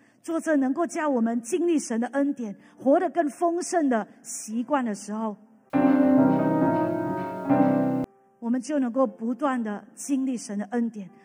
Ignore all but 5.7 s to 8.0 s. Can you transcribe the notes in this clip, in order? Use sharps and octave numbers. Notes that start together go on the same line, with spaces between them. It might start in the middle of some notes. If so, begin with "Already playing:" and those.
C#3 F#3 C4 D4
C4 D4
C4 D4
C3 E3 G3 C#4 D#4
C#4 D#4
A2 F3 C#4 D#4
C#3 F#3
C#4
C3 E3 G3 C4 D4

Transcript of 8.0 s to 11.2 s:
我们就能够不断的经历神的恩典。